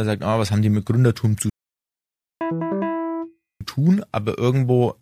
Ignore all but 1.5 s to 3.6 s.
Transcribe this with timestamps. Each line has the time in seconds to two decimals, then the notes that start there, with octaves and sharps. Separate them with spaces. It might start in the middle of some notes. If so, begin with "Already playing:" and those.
2.41 E4
2.51 E3
2.61 E4
2.72 G3
2.82 E4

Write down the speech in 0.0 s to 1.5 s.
sagt, oh, was haben die mit Gründertum zu